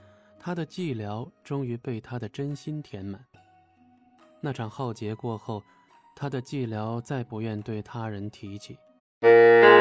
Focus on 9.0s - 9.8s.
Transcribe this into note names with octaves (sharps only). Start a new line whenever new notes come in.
A#2
G#3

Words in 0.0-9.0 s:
他的寂寥终于被他的真心填满。那场浩劫过后，他的寂寥再不愿对他人提起，